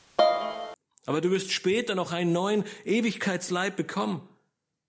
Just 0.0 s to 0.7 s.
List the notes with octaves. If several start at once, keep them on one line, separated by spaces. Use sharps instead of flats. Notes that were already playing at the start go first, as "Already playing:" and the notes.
E3 D#5 F5
A3